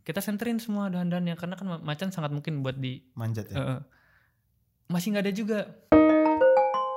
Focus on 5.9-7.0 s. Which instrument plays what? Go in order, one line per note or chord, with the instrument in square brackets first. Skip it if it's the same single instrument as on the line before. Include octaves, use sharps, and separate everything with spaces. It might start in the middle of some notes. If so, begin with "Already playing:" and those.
[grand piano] D#4 [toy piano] A#4
[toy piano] D#5
A#5
C5
G#5
C6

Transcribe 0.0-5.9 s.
kita senterin semua dahan-dahannya karena kan ma- macan sangat mungkin buat di manjat ya. Heeh. masih nggak ada juga